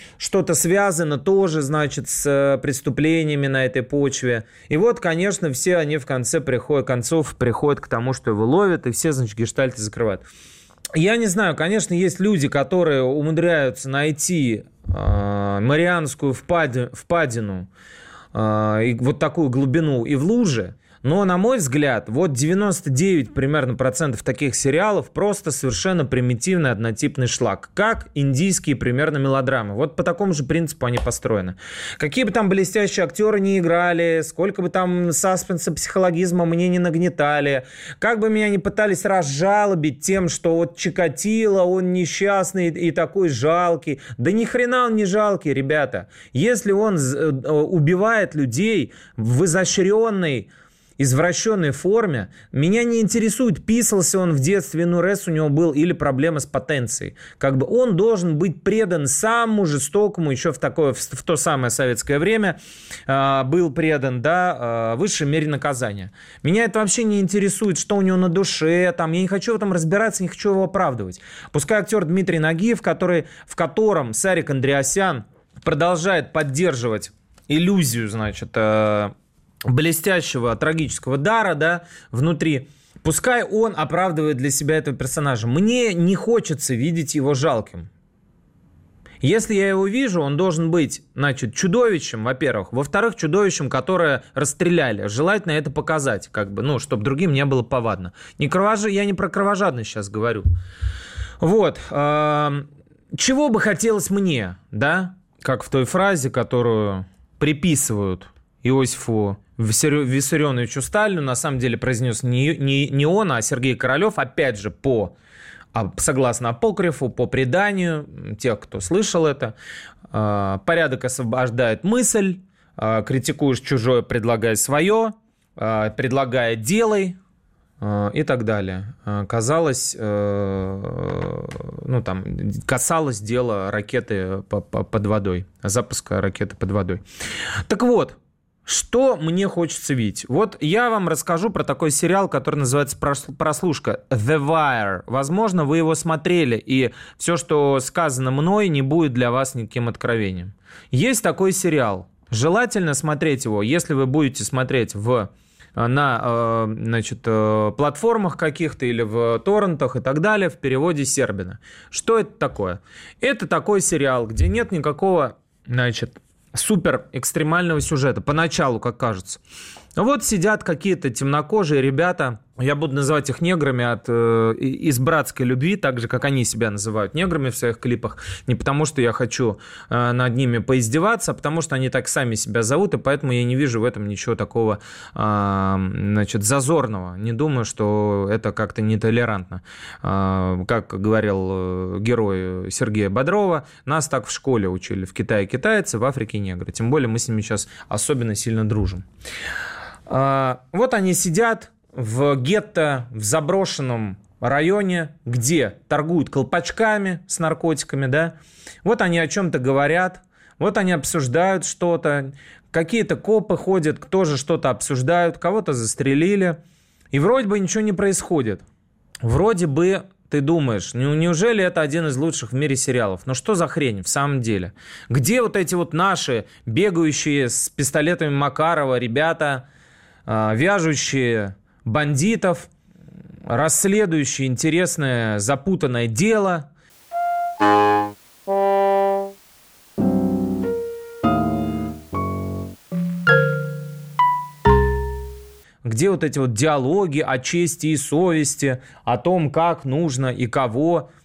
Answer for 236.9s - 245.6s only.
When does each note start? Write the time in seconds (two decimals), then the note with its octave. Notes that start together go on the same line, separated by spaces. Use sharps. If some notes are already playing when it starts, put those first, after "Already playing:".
237.13 F5
237.60 G#2 G#5
238.49 G3
239.98 C2 G2 F#3 C4
240.63 A#4
241.23 D#2 A2 F5 D#6
242.12 F#1 C#6
242.92 F3
243.27 D3 A#4 C5 F6 G#6
244.19 B5
244.65 C2 G#4 A#5 C6 A6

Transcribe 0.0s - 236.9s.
Что-то связано тоже, значит, с э, преступлениями на этой почве. И вот, конечно, все они в конце приходят, концов приходят к тому, что его ловят, и все, значит, гештальты закрывают. Я не знаю, конечно, есть люди, которые умудряются найти э, Марианскую впади, впадину, э, и вот такую глубину и в луже– но, на мой взгляд, вот 99 примерно процентов таких сериалов просто совершенно примитивный однотипный шлак. Как индийские примерно мелодрамы. Вот по такому же принципу они построены. Какие бы там блестящие актеры не играли, сколько бы там саспенса, психологизма мне не нагнетали, как бы меня не пытались разжалобить тем, что вот Чикатило, он несчастный и такой жалкий. Да ни хрена он не жалкий, ребята. Если он э, убивает людей в изощренной извращенной форме. Меня не интересует, писался он в детстве, нурез у него был или проблема с потенцией. Как бы он должен быть предан самому жестокому, еще в такое, в, в то самое советское время э, был предан, да, э, высшей мере наказания. Меня это вообще не интересует, что у него на душе, там, я не хочу в этом разбираться, не хочу его оправдывать. Пускай актер Дмитрий Нагиев, который, в котором Сарик Андреасян продолжает поддерживать иллюзию, значит, э, блестящего трагического дара, да, внутри. Пускай он оправдывает для себя этого персонажа. Мне не хочется видеть его жалким. Если я его вижу, он должен быть, значит, чудовищем, во-первых. Во-вторых, чудовищем, которое расстреляли. Желательно это показать, как бы, ну, чтобы другим не было повадно. Не кровож... Я не про кровожадность сейчас говорю. Вот. Чего бы хотелось мне, да? Как в той фразе, которую приписывают Иосифу Виссарионовичу Сталину на самом деле произнес не, не, не он, а Сергей Королев, опять же, по а, согласно апокрифу, по преданию, тех, кто слышал это, а, порядок освобождает мысль, а, критикуешь чужое, предлагай свое, предлагая делай, и так далее. Казалось, э, ну там, касалось дела ракеты под водой, запуска ракеты под водой. Так вот, что мне хочется видеть? Вот я вам расскажу про такой сериал, который называется «Прослушка» The Wire. Возможно, вы его смотрели, и все, что сказано мной, не будет для вас никаким откровением. Есть такой сериал. Желательно смотреть его, если вы будете смотреть в на э, значит, э, платформах каких-то или в торрентах и так далее в переводе Сербина. Что это такое? Это такой сериал, где нет никакого значит, супер экстремального сюжета, поначалу, как кажется. Вот сидят какие-то темнокожие ребята, я буду называть их неграми от, э, из братской любви, так же, как они себя называют неграми в своих клипах. Не потому, что я хочу э, над ними поиздеваться, а потому, что они так сами себя зовут, и поэтому я не вижу в этом ничего такого э, значит, зазорного. Не думаю, что это как-то нетолерантно. Э, как говорил э, герой Сергея Бодрова, нас так в школе учили. В Китае китайцы, в Африке негры. Тем более мы с ними сейчас особенно сильно дружим. Э, вот они сидят, в гетто, в заброшенном районе, где торгуют колпачками с наркотиками, да, вот они о чем-то говорят, вот они обсуждают что-то, какие-то копы ходят, тоже что-то обсуждают, кого-то застрелили, и вроде бы ничего не происходит. Вроде бы ты думаешь, ну неужели это один из лучших в мире сериалов? Ну что за хрень в самом деле? Где вот эти вот наши бегающие с пистолетами Макарова ребята, а, вяжущие бандитов, расследующий интересное запутанное дело,